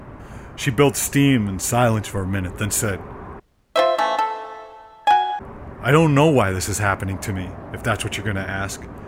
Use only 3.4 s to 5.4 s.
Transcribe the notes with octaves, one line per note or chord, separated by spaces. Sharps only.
F4 C5 E5
E3 A3 C#4
A4
F#4 G#5